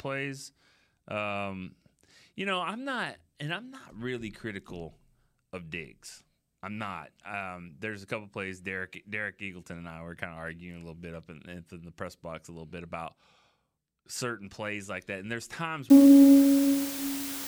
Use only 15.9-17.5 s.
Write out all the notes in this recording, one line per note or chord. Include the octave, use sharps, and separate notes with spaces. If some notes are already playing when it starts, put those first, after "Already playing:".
Already playing: C#4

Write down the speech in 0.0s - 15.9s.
plays. Um, you know, I'm not, and I'm not really critical of Diggs. I'm not. Um, there's a couple plays. Derek Derek Eagleton and I were kind of arguing a little bit up in, in the press box a little bit about certain plays like that. And there's times